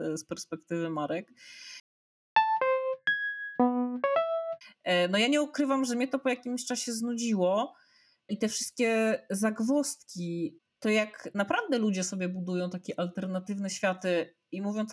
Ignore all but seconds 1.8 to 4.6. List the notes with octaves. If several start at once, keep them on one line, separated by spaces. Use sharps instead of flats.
A5
C5
G#6
B3
C#5
E5